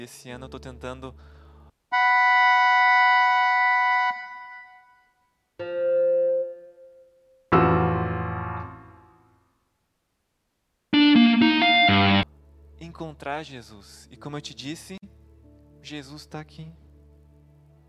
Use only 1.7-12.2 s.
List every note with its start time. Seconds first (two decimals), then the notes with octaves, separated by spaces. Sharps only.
1.93 F#5 B5
5.59 F3
7.52 A1 F2 F4 F#4 E6
10.94 D4
11.16 A#3
11.42 D#4
11.62 F5
11.89 G2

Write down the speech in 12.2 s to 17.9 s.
encontrar Jesus. E como eu te disse, Jesus está aqui.